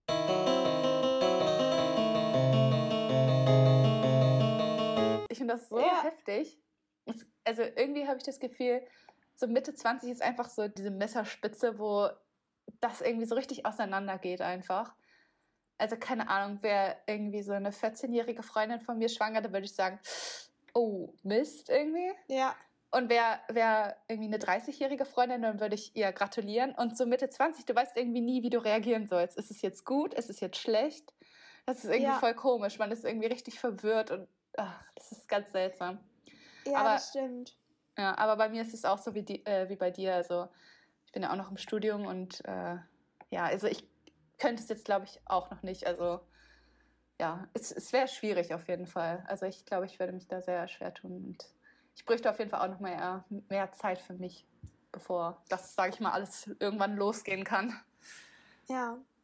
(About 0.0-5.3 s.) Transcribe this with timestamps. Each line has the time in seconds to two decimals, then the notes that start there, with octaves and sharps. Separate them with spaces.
0.09 D#3 E4
0.28 F#3
0.46 C4 E4
0.65 D#3
0.84 C4
1.03 C4
1.21 F#3 E4
1.40 D#3
1.47 D#4
1.59 C4
1.72 E4
1.78 D#3
1.97 A3
2.15 D#3
2.34 C3
2.53 A3
2.72 D#3
2.91 A3
3.09 C3
3.28 D#3
3.47 C3 G#4
3.66 D#3
3.84 A3
4.03 C3
4.21 D#3
4.40 A3
4.59 D#3
4.78 A3
4.97 A2 G#4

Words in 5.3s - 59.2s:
Ich finde das so ja. heftig also irgendwie habe ich das Gefühl, so Mitte 20 ist einfach so diese Messerspitze, wo das irgendwie so richtig auseinandergeht einfach. Also keine Ahnung, wer irgendwie so eine 14-jährige Freundin von mir schwanger, da würde ich sagen, oh, Mist irgendwie. Ja. Und wer, wer irgendwie eine 30-jährige Freundin, dann würde ich ihr gratulieren. Und so Mitte 20, du weißt irgendwie nie, wie du reagieren sollst. Ist es jetzt gut? Ist es jetzt schlecht? Das ist irgendwie ja. voll komisch. Man ist irgendwie richtig verwirrt und ach, das ist ganz seltsam. Ja, aber, das stimmt. Ja, aber bei mir ist es auch so wie, die, äh, wie bei dir. Also ich bin ja auch noch im Studium und äh, ja, also ich könnte es jetzt, glaube ich, auch noch nicht. Also ja, es, es wäre schwierig auf jeden Fall. Also ich glaube, ich würde mich da sehr schwer tun und ich bräuchte auf jeden Fall auch noch mehr, mehr Zeit für mich, bevor das, sage ich mal, alles irgendwann losgehen kann. Ja,